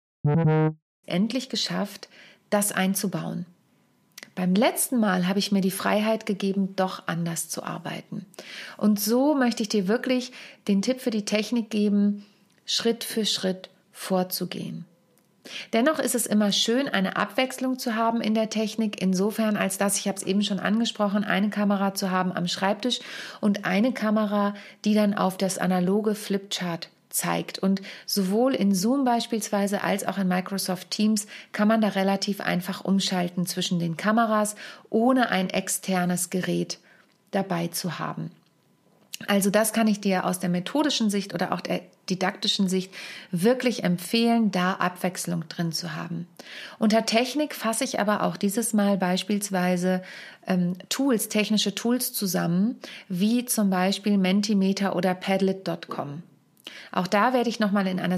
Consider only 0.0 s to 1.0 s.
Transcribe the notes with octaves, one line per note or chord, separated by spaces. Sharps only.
D3
E3
D#3